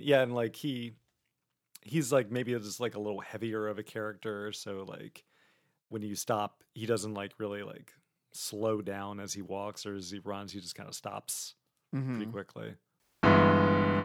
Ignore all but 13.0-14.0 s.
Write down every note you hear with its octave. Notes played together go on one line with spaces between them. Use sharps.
G1 G2 E3 G#3 B3